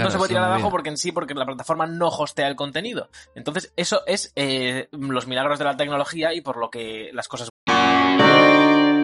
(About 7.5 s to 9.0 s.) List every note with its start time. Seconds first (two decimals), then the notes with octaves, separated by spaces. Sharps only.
7.68 A#2 C#4 F#4
8.19 D3 D#4 F#4 C5 D5 G5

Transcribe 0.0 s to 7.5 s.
no se puede tirar abajo porque en sí, porque la plataforma no hostea el contenido. Entonces, eso es eh, los milagros de la tecnología y por lo que las cosas